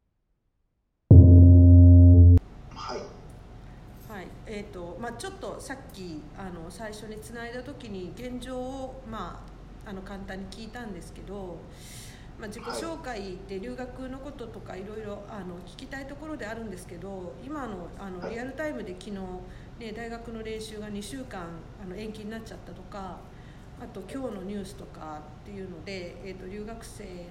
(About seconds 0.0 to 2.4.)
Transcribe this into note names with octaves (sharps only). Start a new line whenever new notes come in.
F2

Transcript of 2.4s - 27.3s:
はい。はいえーとまあ、ちょっとさっきあの最初につないだ時に現状を、まあ、あの簡単に聞いたんですけど、まあ、自己紹介で留学のこととかいろいろあの聞きたいところであるんですけど今のあのはいリアルタイムで昨日、ね、大学の練習が2週間 あの延期になっちゃったとかあと今日のニュースとかっていうので、えー、と留学生